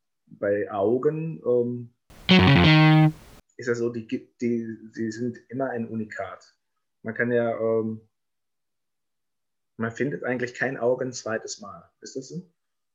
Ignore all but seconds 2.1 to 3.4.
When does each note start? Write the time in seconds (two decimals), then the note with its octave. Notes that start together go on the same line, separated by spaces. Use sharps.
2.31 F#3
2.39 F#2
2.47 C#3
2.56 F2
2.64 D#3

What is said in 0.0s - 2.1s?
bei Augen ähm,